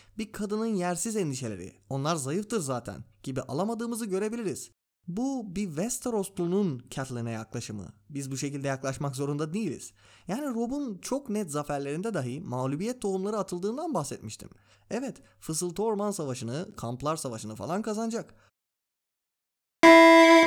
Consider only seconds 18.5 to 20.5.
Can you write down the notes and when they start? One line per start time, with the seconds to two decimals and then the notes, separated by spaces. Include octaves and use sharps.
19.83 E4 B5 A#6 C7